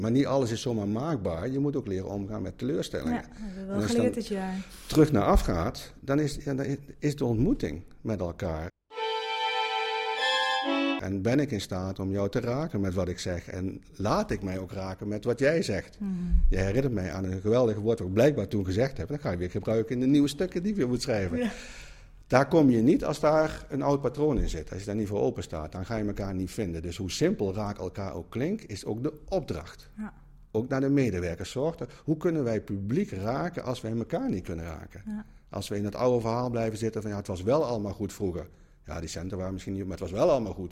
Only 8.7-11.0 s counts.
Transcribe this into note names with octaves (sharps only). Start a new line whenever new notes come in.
A4 B4 G5
C5 G5 A5 C6 G#6 A6
C#4 E4 F#4